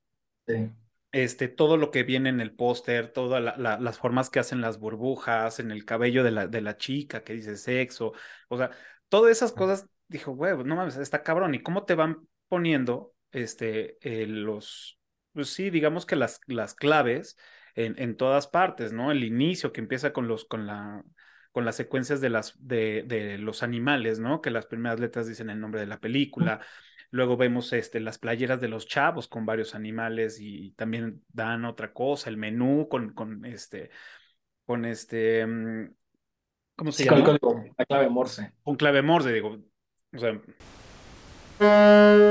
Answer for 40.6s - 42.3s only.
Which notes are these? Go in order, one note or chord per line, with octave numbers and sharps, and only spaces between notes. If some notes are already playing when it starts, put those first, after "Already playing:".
G#3